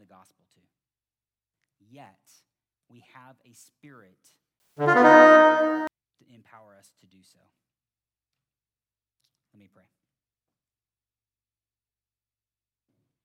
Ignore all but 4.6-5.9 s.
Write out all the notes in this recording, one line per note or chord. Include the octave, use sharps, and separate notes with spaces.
D3
F4
B3
D#4